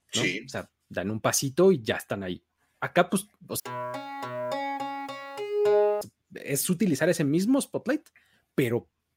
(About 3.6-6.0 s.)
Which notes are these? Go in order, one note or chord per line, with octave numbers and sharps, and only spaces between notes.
B2
C#4
B2
C#4
C#4
C#4
G#4
G#3